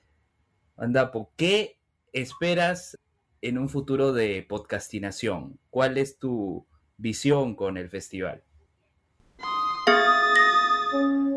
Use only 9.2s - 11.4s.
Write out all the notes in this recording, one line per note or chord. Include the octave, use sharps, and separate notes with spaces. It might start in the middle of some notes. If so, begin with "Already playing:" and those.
C6 D#6
B3 G#4 F5 D#6 A6
A#6
C#4